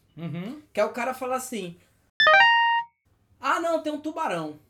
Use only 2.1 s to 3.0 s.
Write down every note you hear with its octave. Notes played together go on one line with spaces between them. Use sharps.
A6
D#5
G5
A#5